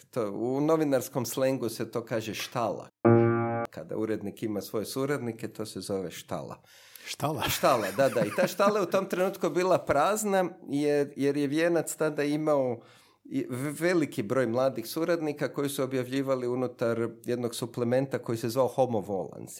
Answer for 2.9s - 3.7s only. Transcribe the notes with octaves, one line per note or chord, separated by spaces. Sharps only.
A#2